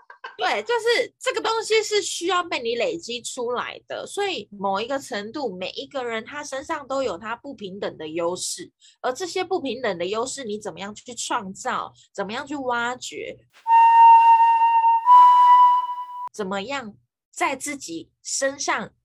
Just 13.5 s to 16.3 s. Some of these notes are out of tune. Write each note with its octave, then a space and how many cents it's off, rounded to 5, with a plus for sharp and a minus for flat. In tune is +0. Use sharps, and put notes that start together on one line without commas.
A#5 -25
B5 +0